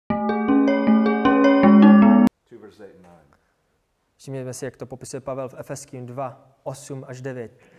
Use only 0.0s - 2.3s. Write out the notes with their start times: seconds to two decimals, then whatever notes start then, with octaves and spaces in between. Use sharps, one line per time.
0.10 A3
0.29 G#4
0.48 C#4
0.68 C#5
0.87 A3
1.06 G#4
1.25 C#4
1.44 C#5
1.63 G#3
1.82 D#4
2.02 B3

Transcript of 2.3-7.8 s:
2, verse 8 and 9. Všimněme si, jak to popisuje Pavel v Efeským 2, 8 až 9.